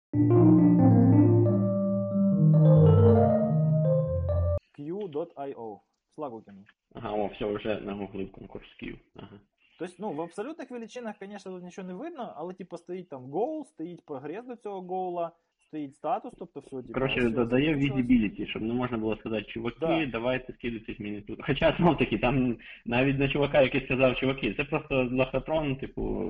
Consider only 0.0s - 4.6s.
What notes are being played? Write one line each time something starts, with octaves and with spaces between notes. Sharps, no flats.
A#2 D4
F4
F3 D#4
F3 D4
A2 C4
A#3
A2 C4
D4
A2 F4
G3 D5
G3
A2
G3
D#3
D#3 D5
C5
G2 A#4
A4
A3 A#4
D5
F5
C3 D#5
D#5
D#3
C3
C3 C5
F2
F2 D5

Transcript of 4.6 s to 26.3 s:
Concourseq.io. Слагукіну. Ага, о, все, вже нагуглив конкурс Київ. Ага. Тобто, ну, в абсолютних величинах, звісно, тут нічого не видно, але типу стоїть там гол, стоїть прогрес до цього гола, стоїть статус, тобто все, типу, Коротше, все додає visibility, щоб не можна було сказати, чуваки, Да. давайте скидуйтесь мені тут. Хоча знов таки, там навіть на чувака, який сказав, чуваки, це просто лохотрон, типу,